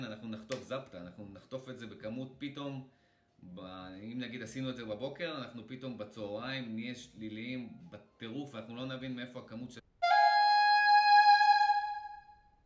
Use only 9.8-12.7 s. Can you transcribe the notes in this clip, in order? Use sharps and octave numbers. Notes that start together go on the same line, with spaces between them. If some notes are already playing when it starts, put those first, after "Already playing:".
F5
G#5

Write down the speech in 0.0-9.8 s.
אנחנו נחטוף זפטה, אנחנו נחטוף את זה בכמות פתאום, ב... אם נגיד עשינו את זה בבוקר, אנחנו פתאום בצהריים נהיה שליליים בטירוף, אנחנו לא נבין מאיפה הכמות של